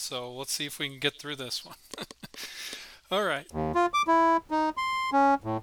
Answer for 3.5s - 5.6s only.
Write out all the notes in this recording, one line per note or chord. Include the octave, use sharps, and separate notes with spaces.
D#2
F4
D6
E4
D#4
C6
C#4
A2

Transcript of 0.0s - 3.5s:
So let's see if we can get through this one. All right.